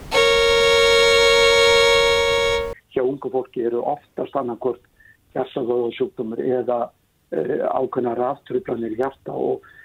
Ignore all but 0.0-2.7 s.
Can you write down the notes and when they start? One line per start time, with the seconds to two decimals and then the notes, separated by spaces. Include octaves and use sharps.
0.12 A#4 C#5